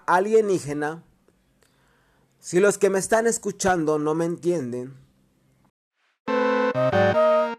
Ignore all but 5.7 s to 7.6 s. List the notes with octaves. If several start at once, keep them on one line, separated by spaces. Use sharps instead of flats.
A3 C4 B4
C3 D#5
G#2 F#3 D5 G5
A#3 D#5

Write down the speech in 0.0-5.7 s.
alienígena si los que me están escuchando no me entienden.